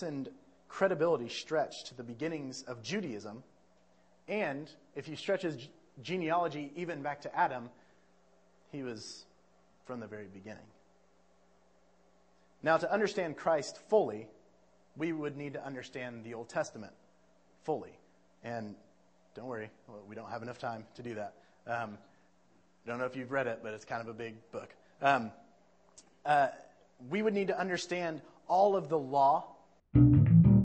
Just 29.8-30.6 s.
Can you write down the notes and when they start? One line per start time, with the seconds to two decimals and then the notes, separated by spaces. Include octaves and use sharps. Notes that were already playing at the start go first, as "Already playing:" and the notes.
29.95 C2 B2 D4
30.15 D2 G#2 D3
30.27 A2 E3
30.44 D1 D2 A#2 G3